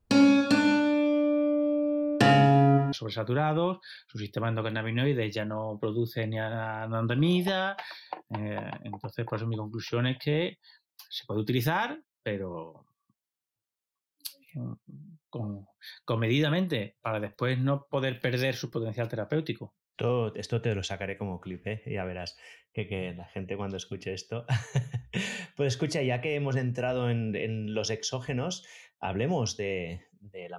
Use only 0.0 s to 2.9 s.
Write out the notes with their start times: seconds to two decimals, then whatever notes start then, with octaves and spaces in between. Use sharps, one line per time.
0.11 C#4
0.51 D4
2.21 C#3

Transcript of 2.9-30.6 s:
sobresaturados, su sistema endocannabinoide ya no produce ni anandamida, eh, entonces por eso mi conclusión es que se puede utilizar, pero con, comedidamente para después no poder perder su potencial terapéutico. Esto te lo sacaré como clip, ¿eh? ya verás que, la gente cuando escuche esto. pues escucha, ya que hemos entrado en, los exógenos, hablemos de, la